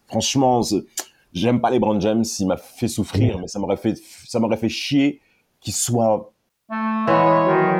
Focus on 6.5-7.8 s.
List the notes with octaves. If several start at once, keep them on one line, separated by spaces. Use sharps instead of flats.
A3
E3 G#3 B3 C#5
D#3 F#3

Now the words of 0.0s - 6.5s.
Franchement, j'aime pas LeBron James, il m'a fait souffrir, mais ça m'aurait fait, ça m'aurait fait chier qu'il soit,